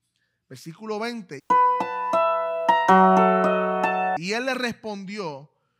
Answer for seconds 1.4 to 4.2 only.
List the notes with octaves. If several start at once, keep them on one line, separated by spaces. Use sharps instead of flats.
B4
A5
E5
A#5
F#3
A4
D#5
A5